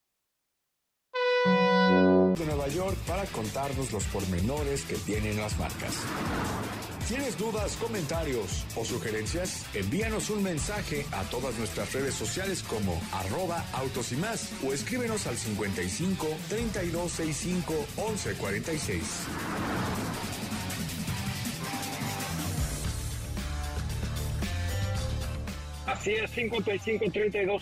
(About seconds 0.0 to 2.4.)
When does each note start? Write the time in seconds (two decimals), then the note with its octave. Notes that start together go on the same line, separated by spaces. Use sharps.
1.15 B4
1.45 F#3
1.88 F#2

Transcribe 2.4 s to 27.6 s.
de Nueva York para contarnos los pormenores que tienen las marcas. ¿Tienes dudas, comentarios o sugerencias? Envíanos un mensaje a todas nuestras redes sociales como arroba autos y más o escríbenos al 55 3265 1146. Así es, 55 32